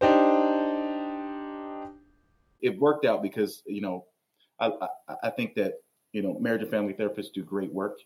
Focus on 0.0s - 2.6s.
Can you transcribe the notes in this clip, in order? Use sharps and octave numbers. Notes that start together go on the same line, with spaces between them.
D4 D#4 G4 C5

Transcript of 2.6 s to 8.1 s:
it worked out because you know, I, I, I think that you know, marriage and family therapists do great work,